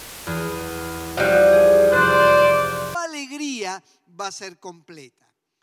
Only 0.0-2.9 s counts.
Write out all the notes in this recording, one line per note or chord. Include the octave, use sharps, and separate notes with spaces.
E2
F3 G3 F#4
G#4
F1 C5 D5 F#6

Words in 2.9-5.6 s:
alegría va a ser completa.